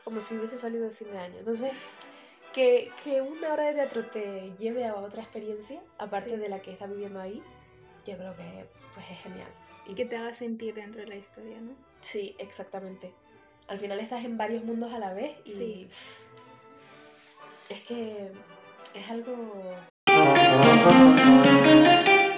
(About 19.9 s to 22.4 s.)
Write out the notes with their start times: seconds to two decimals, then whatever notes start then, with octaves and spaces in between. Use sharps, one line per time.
20.09 G4
20.14 D#3
20.23 C#3
20.37 F4
20.49 C3
20.57 C#3
20.64 D#3 A#3
20.84 F3
20.91 C4
21.05 D#3
21.18 C4
21.25 C#3
21.45 C#4
21.65 D#4
21.86 F4
22.07 G4